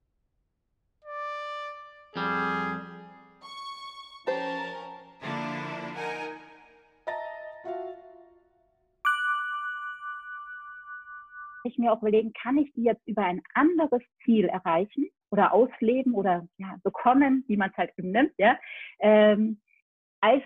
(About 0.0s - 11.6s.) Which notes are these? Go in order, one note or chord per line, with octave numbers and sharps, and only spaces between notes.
D5
F2 G3 G#4
C#6
F3 C#4 G4 A#4 C5 A5
D3 F3 A#3 D4 E4
D#4 A#4 F#5 G#5
D#5 E5 A5 A#5 A6 A#6
F4 F#4 E5 F5
D6 F#6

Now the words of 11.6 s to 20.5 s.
ich mir auch überlegen, kann ich die jetzt über ein anderes Ziel erreichen oder ausleben oder ja, bekommen, wie man es halt eben nimmt, ja. Ähm, als